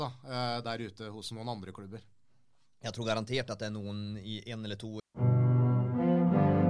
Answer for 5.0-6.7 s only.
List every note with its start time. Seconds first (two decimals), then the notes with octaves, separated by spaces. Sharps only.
5.16 G1 B2
5.95 F3 B3
6.29 G2 D3 F3 B3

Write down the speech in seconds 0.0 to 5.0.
da, eh, der ute hos noen andre klubber. Jeg tror garantert at det er noen i en eller to